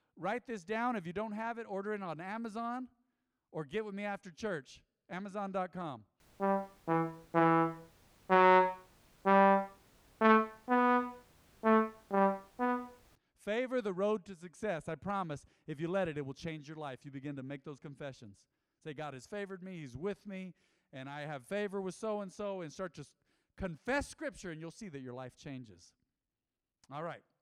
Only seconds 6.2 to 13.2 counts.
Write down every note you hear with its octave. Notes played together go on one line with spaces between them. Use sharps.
G3
E3
E3
F#3
G3
A3
B3
A3
G3
B3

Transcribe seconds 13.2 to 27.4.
Favor the road to success. I promise, if you let it, it will change your life. You begin to make those confessions. Say, God has favored me, He's with me, and I have favor with so and so, and start to confess Scripture, and you'll see that your life changes. All right.